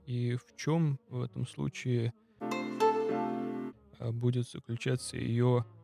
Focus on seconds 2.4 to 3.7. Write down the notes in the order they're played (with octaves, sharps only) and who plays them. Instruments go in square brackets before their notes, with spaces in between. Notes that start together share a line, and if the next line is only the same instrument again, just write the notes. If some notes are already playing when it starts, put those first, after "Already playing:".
Already playing: [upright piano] C3 A3 D4 F4
[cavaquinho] C5
A4
[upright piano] C3 A3 D4 F4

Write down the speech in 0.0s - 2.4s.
И в чем в этом случае